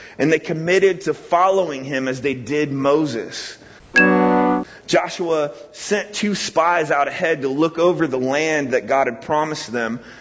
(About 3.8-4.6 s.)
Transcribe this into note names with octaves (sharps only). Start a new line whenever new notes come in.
F#3 B3 D4 G#6 E7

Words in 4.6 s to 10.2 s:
Joshua sent two spies out ahead to look over the land that God had promised them.